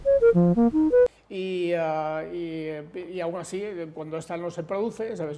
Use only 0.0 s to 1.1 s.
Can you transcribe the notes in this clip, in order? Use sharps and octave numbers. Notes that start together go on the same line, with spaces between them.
C#5
A#4
F3
A#3
D#4
B4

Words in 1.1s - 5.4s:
Ah, y, aún así, cuando esta no se produce, ¿sabes?